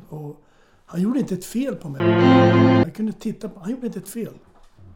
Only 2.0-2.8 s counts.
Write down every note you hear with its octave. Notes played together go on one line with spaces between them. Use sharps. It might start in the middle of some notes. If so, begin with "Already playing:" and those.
Already playing: A2 F3
C4
C4